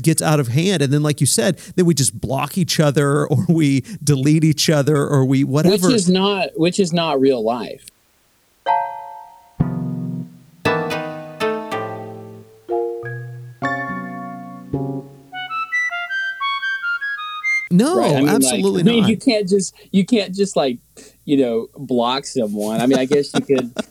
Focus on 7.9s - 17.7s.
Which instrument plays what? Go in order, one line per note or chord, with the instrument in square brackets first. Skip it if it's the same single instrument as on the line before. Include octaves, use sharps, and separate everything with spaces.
[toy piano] C#5 F5 F#5 A5 A#5
[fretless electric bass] C3 D#3 F3 B3
[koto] D#3 E3 A#3 B3 E5 A5
D#3 D#4 B4
A3 D#4 A4
A2 F3 G4
[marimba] F4 A#4 F5 G#5
B2 G#6
[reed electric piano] C3 C#4 [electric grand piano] F5 C#6 A6
[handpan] F#3 B3
[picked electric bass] C#3 [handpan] C4 F#4 G4
[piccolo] F#5
E6
B6
F5
G6
C#6
G6
F6
G#6
D#6
C7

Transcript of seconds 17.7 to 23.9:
No, right? I mean, absolutely like, not. I mean, you can't just you can't just like you know block someone. I mean, I guess you could